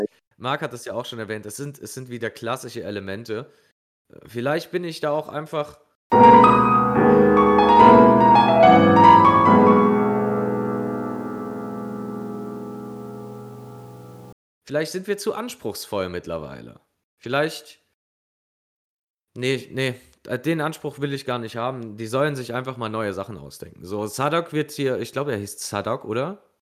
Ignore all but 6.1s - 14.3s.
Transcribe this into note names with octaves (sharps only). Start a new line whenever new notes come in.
C#2 B2 A#3 A#5
A#5
B5
D#6
D#2 D#3 G#3 B3
C#6
G#5
A#5
C#2 B2 A#3 E4 B5
A#5
G#5
E5
G#1 F#2 E3 F#5
A#5
B5
C#6
B1 B2 G#3 B5
C#6